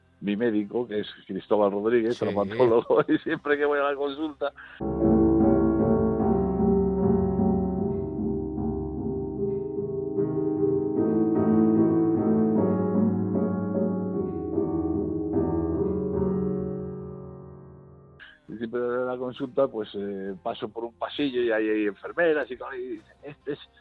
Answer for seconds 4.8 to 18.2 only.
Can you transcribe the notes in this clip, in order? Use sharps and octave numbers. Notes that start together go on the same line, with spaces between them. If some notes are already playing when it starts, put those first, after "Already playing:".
Already playing: C#2 C3 E3 A3 C#4
C#2 C3 E3 A3 C#4
C#2 C3 E3 A3 C#4
C#2 C3 E3 A3 C#4
C#2 C3 F#3
C#2 C3 F#3
C#2 C3 F#3
C#2 C3 F#3
C#2 C3 D#3
C#2 C3 D#3
C#2 C3 D#3
C#2 C3 D#3
C3 D#3 G#3
C3 D#3 G#3
C3 D#3 G#3
C3 D#3 G#3
A2 E3 A3 D#4 F#4
A2 E3 A3 D#4 F#4
A2 E3 A3 D#4 F#4
A2 E3 A3 D#4 F#4
G#2 F#3 C#4 G#4
G#2 F#3 C#4 G#4
G#2 F#3 C#4 G#4
G#2 F#3 C#4 G#4
E2 D#3 G#3 D#4 F#4
E2 D#3 G#3 D#4 F#4
E2 D#3 G#3 D#4 F#4
E2 D#3 G#3 D#4 F#4
D#2 C#3 F#3
D#2 C#3 F#3